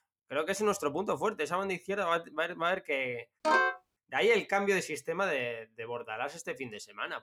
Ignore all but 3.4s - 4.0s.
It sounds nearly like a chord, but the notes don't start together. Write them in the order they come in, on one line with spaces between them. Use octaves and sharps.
D#4 A4 C5 F#4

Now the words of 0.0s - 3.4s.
Creo que es nuestro punto fuerte. Esa banda izquierda va, a ver que.